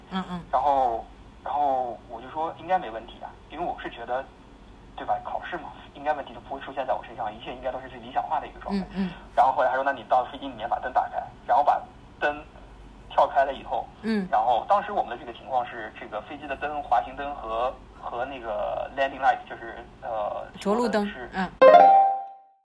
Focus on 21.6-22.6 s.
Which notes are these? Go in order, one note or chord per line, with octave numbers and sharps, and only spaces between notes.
C5
D#5
F5
G5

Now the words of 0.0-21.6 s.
嗯嗯然后，然后我就说应该没问题啊，因为我是觉得，对吧？考试嘛，应该问题都不会出现在我身上，一切应该都是最理想化的一个状态。嗯嗯然后后来他说，那你到飞机里面把灯打开，以后，嗯。然后当时我们的这个情况是，这个飞机的灯、滑行灯和和那个 landing light 就是呃着陆灯是嗯。